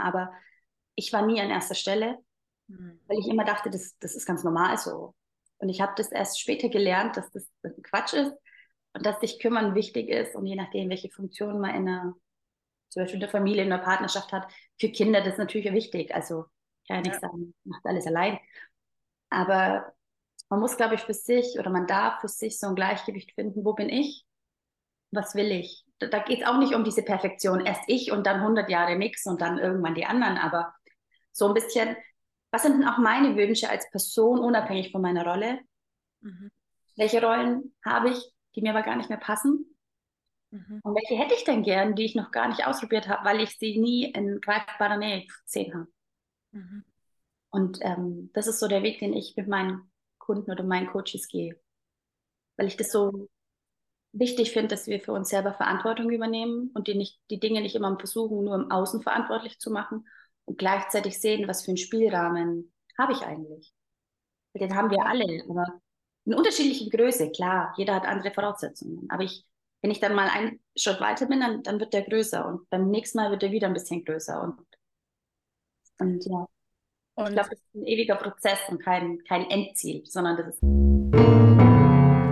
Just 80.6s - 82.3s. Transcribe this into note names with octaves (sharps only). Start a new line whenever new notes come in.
C#2
A#2 D3 A3 A#3
A2
F2 A2 B3
C#3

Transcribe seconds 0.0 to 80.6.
aber ich war nie an erster Stelle, mhm. weil ich immer dachte, das, das ist ganz normal so. Und ich habe das erst später gelernt, dass das, Quatsch ist und dass sich kümmern wichtig ist und je nachdem, welche Funktion man in einer, zum Beispiel in der Familie, in der Partnerschaft hat, für Kinder das ist natürlich wichtig. Also ich kann ja nicht ja. sagen, macht alles allein. Aber man muss, glaube ich, für sich oder man darf für sich so ein Gleichgewicht finden. Wo bin ich? Was will ich? Da, da geht es auch nicht um diese Perfektion. Erst ich und dann 100 Jahre nix und dann irgendwann die anderen. Aber so ein bisschen, was sind denn auch meine Wünsche als Person, unabhängig von meiner Rolle? Mhm. Welche Rollen habe ich, die mir aber gar nicht mehr passen? Mhm. Und welche hätte ich denn gern, die ich noch gar nicht ausprobiert habe, weil ich sie nie in greifbarer Nähe gesehen habe? Mhm. Und ähm, das ist so der Weg, den ich mit meinen Kunden oder meinen Coaches gehe. Weil ich das so wichtig finde, dass wir für uns selber Verantwortung übernehmen und die, nicht, die Dinge nicht immer versuchen, nur im Außen verantwortlich zu machen und gleichzeitig sehen, was für einen Spielrahmen habe ich eigentlich. Den haben wir alle, aber in unterschiedlichen Größe, klar, jeder hat andere Voraussetzungen. Aber ich, wenn ich dann mal einen Schritt weiter bin, dann, dann wird der größer und beim nächsten Mal wird er wieder ein bisschen größer und, und ja. Und ich glaube, das ist ein ewiger Prozess und kein, kein Endziel, sondern das ist